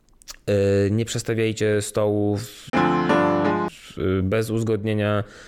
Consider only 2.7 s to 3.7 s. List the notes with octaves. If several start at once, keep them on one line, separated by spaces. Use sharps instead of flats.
D2 D3 F3 C4
G2 D3 F3 D4
F3 G#3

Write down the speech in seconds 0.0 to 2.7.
Yy, nie przestawiajcie stołów